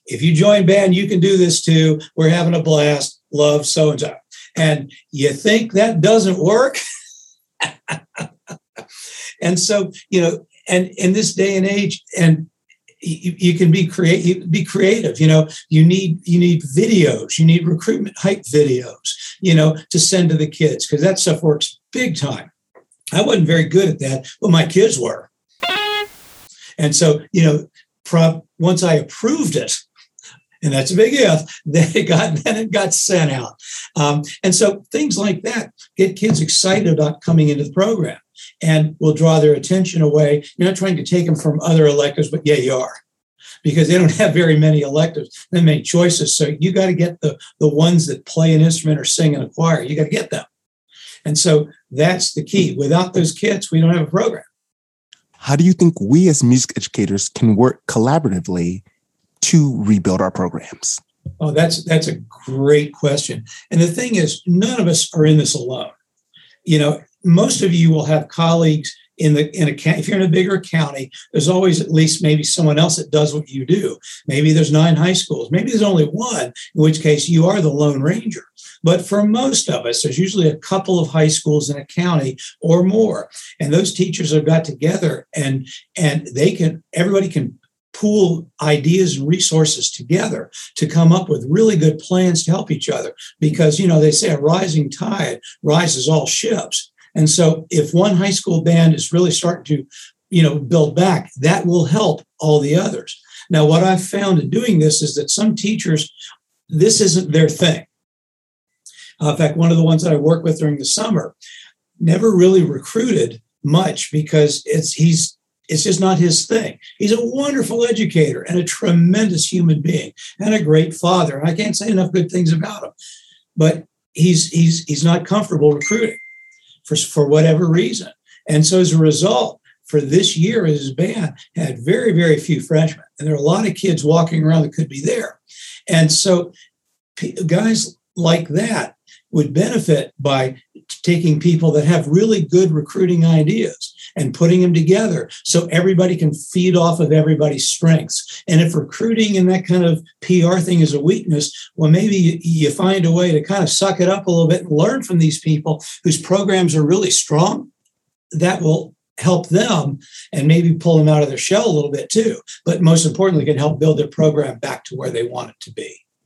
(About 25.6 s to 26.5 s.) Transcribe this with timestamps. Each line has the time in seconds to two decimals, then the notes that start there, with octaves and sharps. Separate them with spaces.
25.64 F5
25.70 F#4
25.76 G#4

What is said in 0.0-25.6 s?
If you join band, you can do this too. We're having a blast. Love so and so. And you think that doesn't work? and so, you know, and in this day and age, and you, you, can be creative be creative you know you need you need videos you need recruitment hype videos you know to send to the kids because that stuff works big time i wasn't very good at that but my kids were